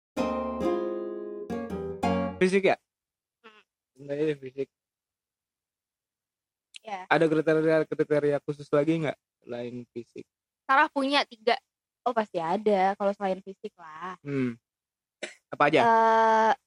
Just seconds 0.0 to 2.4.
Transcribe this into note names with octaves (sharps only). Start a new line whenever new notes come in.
D2 A#3 C4 D#5 E5 A5
G#3 C4 E4 F4
A#3 C#4
E2 G3
F#2 A#3 C#4 F5 G#5